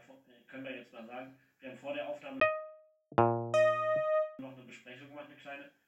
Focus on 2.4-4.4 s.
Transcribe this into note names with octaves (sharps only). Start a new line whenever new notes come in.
D#5
A#2
D#5